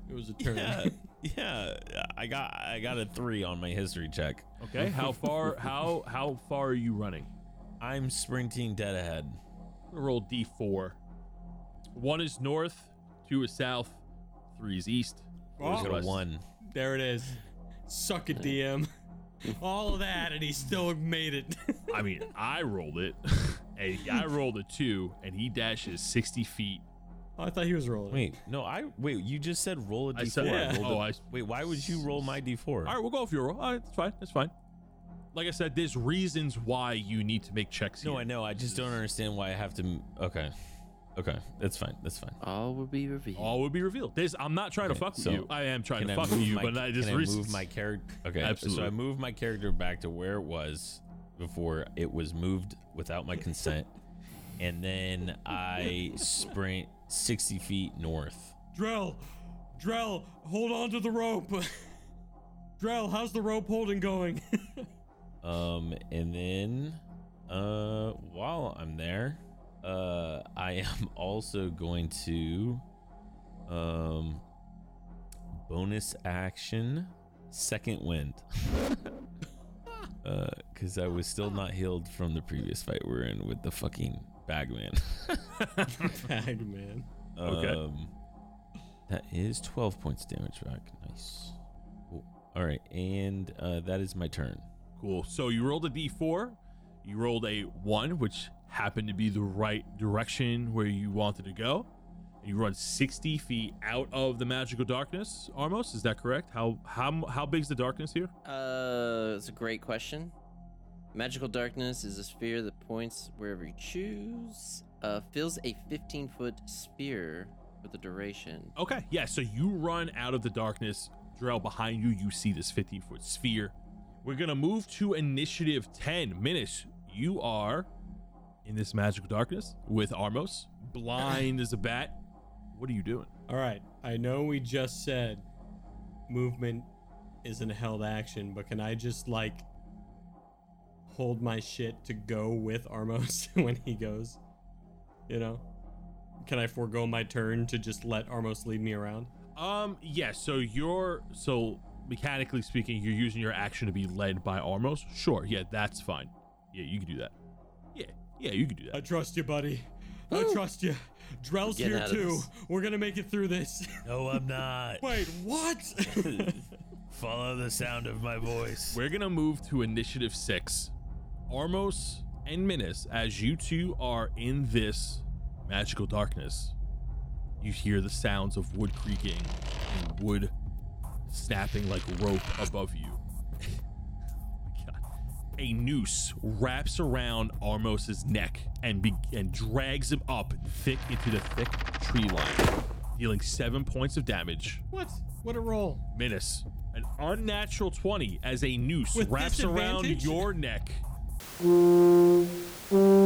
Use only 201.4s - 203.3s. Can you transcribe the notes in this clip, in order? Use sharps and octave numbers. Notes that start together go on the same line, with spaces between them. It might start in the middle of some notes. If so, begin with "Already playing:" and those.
F3
G3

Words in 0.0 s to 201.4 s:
It was a turn. Yeah, yeah. I got I got a three on my history check. okay how far how how far are you running I'm sprinting dead ahead. I'm roll d4 one is north two is south three is east Oh. Got a one. There it is. Suck it, DM. All of that, and he still made it. I mean, I rolled it, and I rolled a two, and he dashes sixty feet. Oh, I thought he was rolling. Wait, no, I wait. You just said roll a d4. I said, Yeah. rolled oh, a- I. wait, why would you roll my d4? All right, we'll go with your roll. All right, that's fine. That's fine. Like I said, there's reasons why you need to make checks. No, here. I know. I just don't understand why I have to. Okay, okay, that's fine. That's fine. All will be revealed. All will be revealed. There's, I'm not trying to fuck with so you. I am trying to I fuck with you, my, but I just can I reasons. move my character? Okay, Absolutely. So I moved my character back to where it was before it was moved without my consent, and then I sprint 60 feet north. Drell, Drell, hold on to the rope. Drell, how's the rope holding going? Um, and then, uh, while I'm there, uh, I am also going to, um, bonus action, second wind. uh, cause I was still not healed from the previous fight we are in with the fucking bagman. Bag man. Okay. Um, that is 12 points damage back. Nice. Cool. All right. And, uh, that is my turn. Cool. So you rolled a d4. You rolled a one, which happened to be the right direction where you wanted to go. And you run 60 feet out of the magical darkness. Armos, is that correct? How how how big's the darkness here? Uh, it's a great question. Magical darkness is a sphere that points wherever you choose. Uh, fills a 15 foot sphere for the duration. Okay, yeah. So you run out of the darkness. Drell, behind you, you see this 15 foot sphere. We're gonna move to initiative 10. Minis, you are in this magical darkness with Armos, blind as a bat. What are you doing? All right. I know we just said movement isn't a held action, but can I just like hold my shit to go with Armos when he goes? You know? Can I forego my turn to just let Armos lead me around? Um, yeah, so you're so mechanically speaking, you're using your action to be led by Armos. Sure, yeah, that's fine. Yeah, you can do that. Yeah, yeah, you can do that. I trust you, buddy. I oh. trust you. Drell's Getting here out of too. this. We're gonna make it through this. No, I'm not. Wait, what? Follow the sound of my voice. We're gonna move to initiative six. Armos and Minis, as you two are in this magical darkness, you hear the sounds of wood creaking and wood snapping like rope above you. God. A noose wraps around Armos's neck and be- and drags him up thick into the thick tree line, dealing seven points of damage. what? What a roll. Minis, an unnatural 20 as a noose With wraps around your neck.